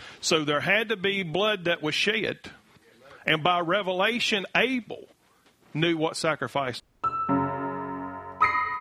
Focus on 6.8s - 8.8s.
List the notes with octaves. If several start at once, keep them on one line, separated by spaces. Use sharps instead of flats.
E6
F#2 C#3
B5 D#6 A#6 C7